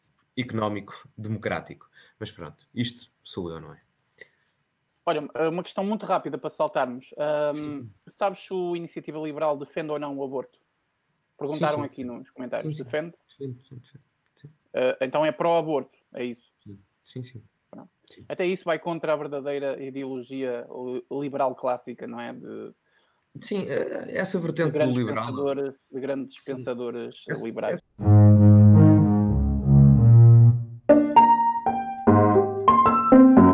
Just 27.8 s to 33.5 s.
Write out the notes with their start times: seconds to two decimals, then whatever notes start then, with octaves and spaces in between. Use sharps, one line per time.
28.02 G#2
28.39 G#2
28.73 D#3
29.01 G#2
29.32 C#2
29.63 C#2
29.98 A#2
30.89 D4
31.16 A#5
31.66 G5
32.07 G#2
32.35 G4
32.68 C6
32.86 E6
33.12 C4
33.37 F#2